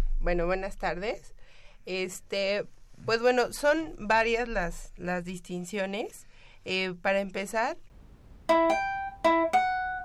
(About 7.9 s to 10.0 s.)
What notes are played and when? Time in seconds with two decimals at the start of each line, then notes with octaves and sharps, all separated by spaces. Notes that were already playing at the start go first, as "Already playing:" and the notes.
8.49 E4
8.70 G5
9.24 E4
9.53 F#5